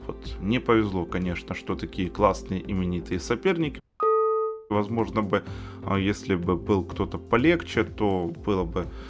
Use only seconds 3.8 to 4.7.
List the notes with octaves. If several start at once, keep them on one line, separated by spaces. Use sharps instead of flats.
A4 D#6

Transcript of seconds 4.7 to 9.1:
Возможно бы, а, если бы был кто-то полегче, то было бы